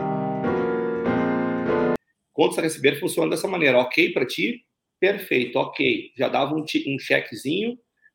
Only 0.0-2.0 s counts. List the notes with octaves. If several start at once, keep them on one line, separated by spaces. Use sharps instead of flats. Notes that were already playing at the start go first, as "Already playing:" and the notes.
Already playing: C3 D#3 G3
F3 A#3 C#4 F#4 B4
A#2 F3 G#3 C4
D3 F3 G#3 B3 D4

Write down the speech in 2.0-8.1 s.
Contas a receber funciona dessa maneira. Ok para ti? Perfeito, ok. Já dava um, um chequezinho,